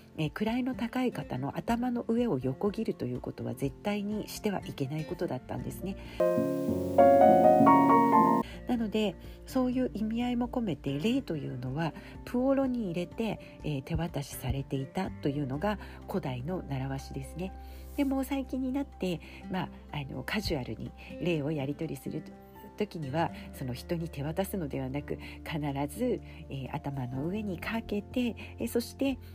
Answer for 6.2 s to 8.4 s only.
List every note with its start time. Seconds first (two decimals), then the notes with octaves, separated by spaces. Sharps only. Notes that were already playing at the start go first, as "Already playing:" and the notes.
Already playing: F3 C5 D#5
6.37 C#3
6.68 F#2
6.98 C4 C#5 F5
7.21 D#5 F#5
7.28 F3
7.44 D#5 F#5
7.60 C#3
7.66 A#5 C#6
7.89 A#3 A#5 C#6
8.12 A5 C6
8.20 F3
8.25 A#5